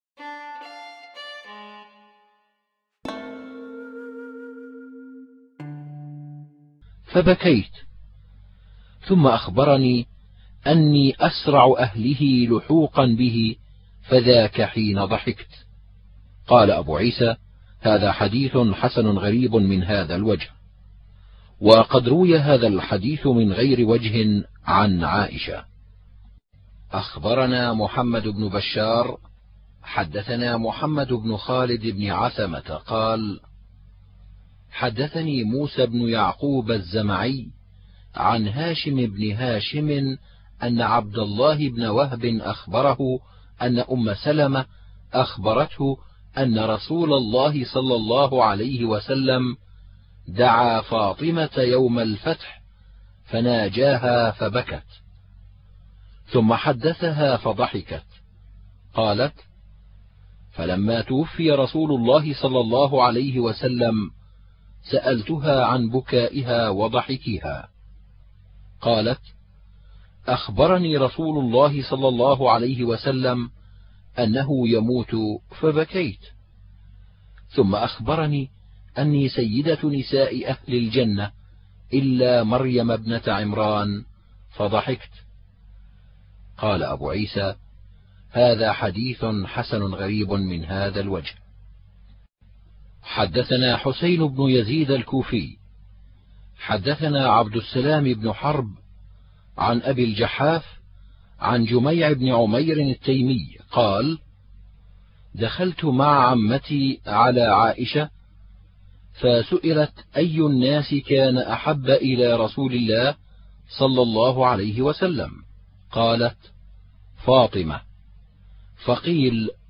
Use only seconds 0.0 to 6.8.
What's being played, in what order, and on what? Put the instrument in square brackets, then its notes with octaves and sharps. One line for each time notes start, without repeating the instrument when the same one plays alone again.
[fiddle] D4
F5
D5
G#3
[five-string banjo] A3 A4 [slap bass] C4 [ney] A#4
[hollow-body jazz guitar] D3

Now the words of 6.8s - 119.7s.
فبكيت. ثم أخبرني أني أسرع أهله لحوقا به فذاك حين ضحكت. قال أبو عيسى هذا حديث حسن غريب من هذا الوجه. وقد روي هذا الحديث من غير وجه عن عائشة. أخبرنا محمد بن بشار حدثنا محمد بن خالد بن عثمة قال: حدثني موسى بن يعقوب الزمعي عن هاشم بن هاشم أن عبد الله بن وهب أخبره أن أم سلمة أخبرته أن رسول الله صلى الله عليه وسلم دعا فاطمة يوم الفتح فناجاها فبكت ثم حدثها فضحكت قالت فلما توفي رسول الله صلى الله عليه وسلم سألتها عن بكائها وضحكها قالت أخبرني رسول الله صلى الله عليه وسلم أنه يموت فبكيت ثم أخبرني أني سيدة نساء أهل الجنة إلا مريم ابنة عمران فضحكت. قال أبو عيسى هذا حديث حسن غريب من هذا الوجه. حدثنا حسين بن يزيد الكوفي. حدثنا عبد السلام بن حرب عن أبي الجحاف عن جميع بن عمير التيمي قال دخلت مع عمتي على عائشة فسئلت أي الناس كان أحب إلى رسول الله صلى الله عليه وسلم؟ قالت فاطمة. فقيل